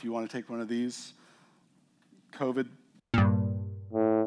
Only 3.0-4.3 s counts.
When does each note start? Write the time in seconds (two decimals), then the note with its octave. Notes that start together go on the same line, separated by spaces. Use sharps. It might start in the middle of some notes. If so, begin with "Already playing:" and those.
3.14 G2 A#2
3.93 A2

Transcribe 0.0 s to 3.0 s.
you want to take one of these COVID